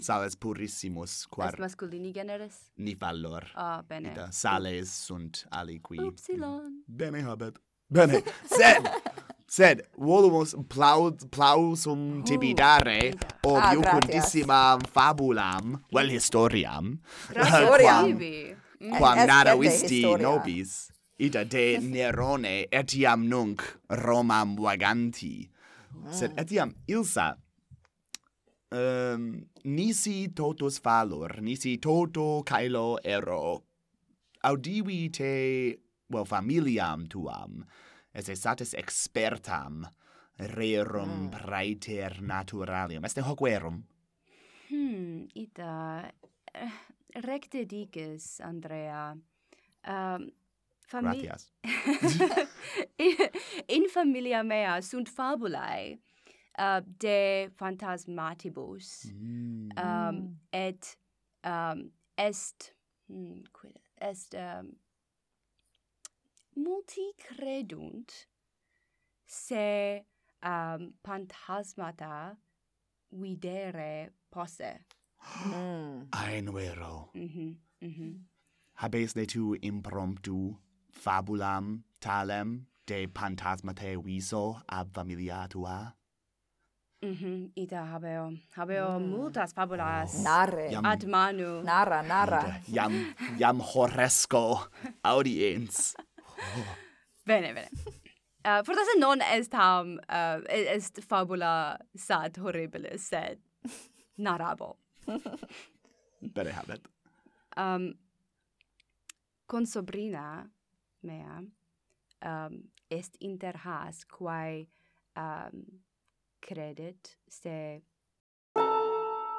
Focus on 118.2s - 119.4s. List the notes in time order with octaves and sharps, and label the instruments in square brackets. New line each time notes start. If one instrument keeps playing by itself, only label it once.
[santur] A4 A5 A#5